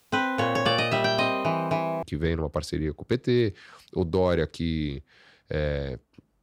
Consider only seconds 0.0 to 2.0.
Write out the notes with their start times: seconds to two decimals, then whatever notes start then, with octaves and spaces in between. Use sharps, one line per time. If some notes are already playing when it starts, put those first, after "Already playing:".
0.12 C4 B4
0.38 A#2 C#5
0.55 C#5
0.65 A#2 D5
0.78 D#5
0.91 G3 E5
1.04 G5
1.18 C4 D#5
1.45 E3
1.71 E3